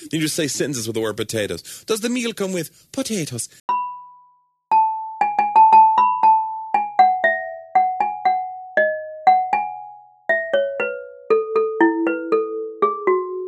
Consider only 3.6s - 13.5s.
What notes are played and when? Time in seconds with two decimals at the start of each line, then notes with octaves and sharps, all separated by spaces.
3.69 B5
4.71 A5
5.21 G#5
5.39 G#5
5.56 A5
5.73 A5
5.98 B5
6.23 A5
6.74 G#5
6.99 F#5
7.24 E5
7.75 F#5
8.00 G#5
8.25 F#5
8.77 D#5
9.27 F#5
9.53 G#5
10.29 E5
10.54 C#5
10.80 B4
11.30 A4
11.56 A4
11.81 E4
12.07 B4
12.32 A4
12.82 G#4
13.07 F#4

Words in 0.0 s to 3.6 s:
Then you just say sentences with the word potatoes. Does the meal come with potatoes?